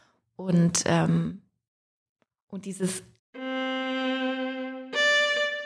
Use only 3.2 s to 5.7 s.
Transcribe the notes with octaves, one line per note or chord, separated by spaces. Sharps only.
C4
D5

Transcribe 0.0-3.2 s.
Und, ähm, und dieses